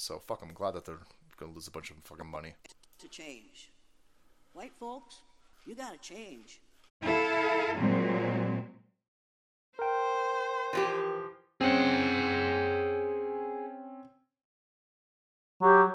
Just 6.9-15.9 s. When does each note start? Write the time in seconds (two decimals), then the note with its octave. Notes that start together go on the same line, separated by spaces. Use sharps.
7.04 E4 A4 F5
7.79 A#2 F#3 G#3 C4
9.79 A#4 C5 G5
10.73 E3 F3 G4
11.61 C4 C#4 G#4 F#5
15.62 F#3 G4